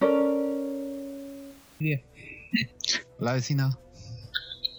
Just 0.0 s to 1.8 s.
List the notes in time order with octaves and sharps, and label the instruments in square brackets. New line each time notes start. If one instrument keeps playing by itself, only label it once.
[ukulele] C#4 A4 A#4 D5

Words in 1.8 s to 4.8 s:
día. La vecina.